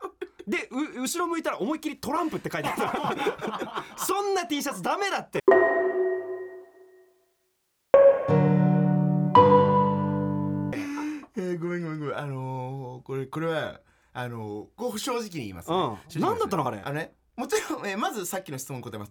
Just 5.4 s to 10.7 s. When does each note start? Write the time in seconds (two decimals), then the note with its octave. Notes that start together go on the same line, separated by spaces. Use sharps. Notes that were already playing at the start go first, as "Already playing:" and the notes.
5.48 F#4 E5
7.94 C#5
8.28 D3 F#3 A#4
9.35 G2 D3 B4 B5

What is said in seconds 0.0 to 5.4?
でう後ろ向いたら思いっきりトランプって書いてあった。そんな T シャツダメだって。